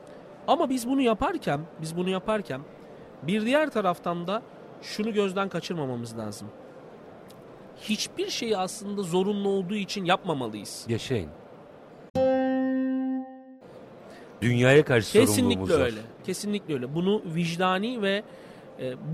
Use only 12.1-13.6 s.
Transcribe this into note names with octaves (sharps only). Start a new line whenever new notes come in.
C4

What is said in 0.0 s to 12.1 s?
Ama biz bunu yaparken, biz bunu yaparken bir diğer taraftan da şunu gözden kaçırmamamız lazım. Hiçbir şeyi aslında zorunlu olduğu için yapmamalıyız. Yaşayın.